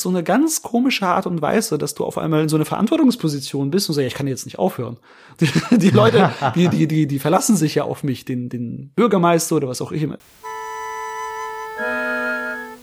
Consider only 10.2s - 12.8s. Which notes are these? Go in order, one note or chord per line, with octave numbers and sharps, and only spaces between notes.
A4 B5
B3 D#5 F6 G#6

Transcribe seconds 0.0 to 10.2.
so eine ganz komische Art und Weise, dass du auf einmal in so eine Verantwortungsposition bist und sagst, ja, ich kann jetzt nicht aufhören. Die, die Leute, die, die, die, die verlassen sich ja auf mich, den, den Bürgermeister oder was auch ich immer,